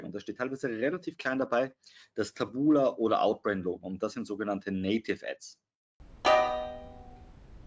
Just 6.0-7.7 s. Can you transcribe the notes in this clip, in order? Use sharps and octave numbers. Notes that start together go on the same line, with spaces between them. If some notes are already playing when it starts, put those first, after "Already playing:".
B3 G4 D#5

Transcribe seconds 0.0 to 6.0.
Und da steht teilweise relativ klein dabei das Tabula oder Outbrand Logo und das sind sogenannte Native Ads.